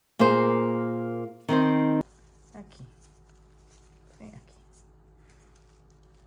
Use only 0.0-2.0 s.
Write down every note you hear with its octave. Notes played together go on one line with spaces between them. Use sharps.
A#2 A#3 G#4 C5
D#3 C4 D#4 C5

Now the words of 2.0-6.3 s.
Aquí. aquí.